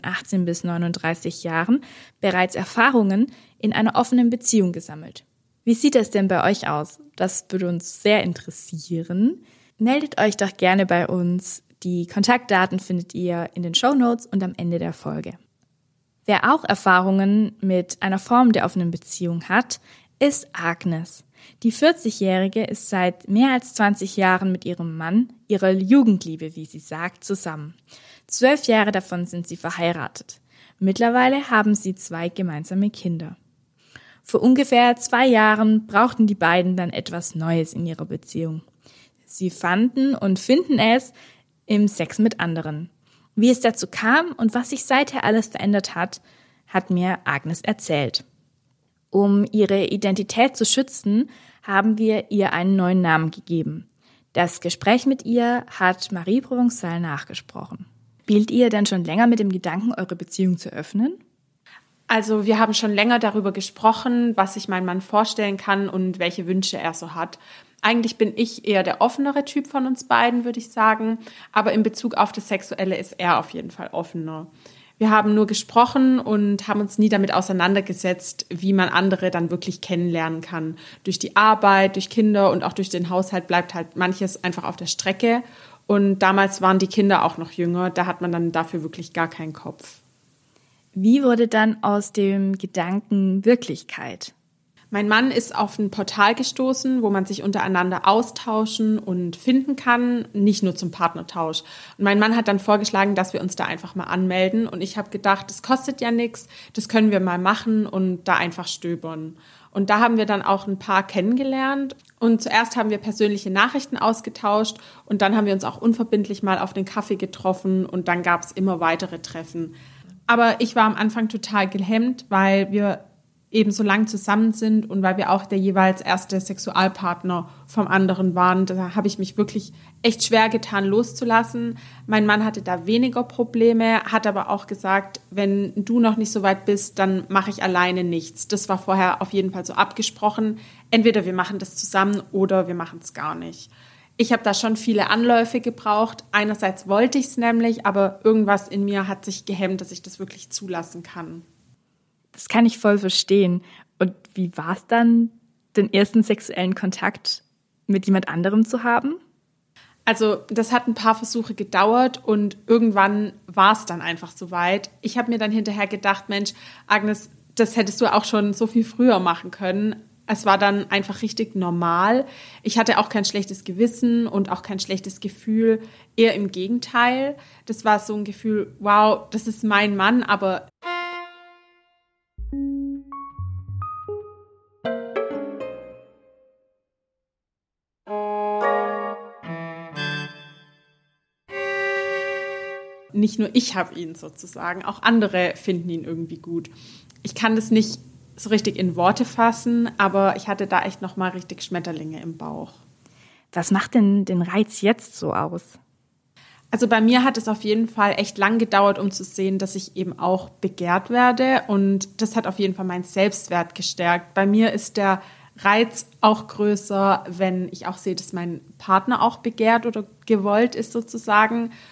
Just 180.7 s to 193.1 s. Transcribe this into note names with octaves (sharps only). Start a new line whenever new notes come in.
F4
A1
C#4
C#6
F#2
G2
D#6
G#4
A#3 C5 E5 F5
G4 A4 C#5
G#3 C#4 D4
B1 C5 D#5
G#3
A#3 C#5 A#5
E3
D3 F#3 A5 G6 G#6
G4 C#5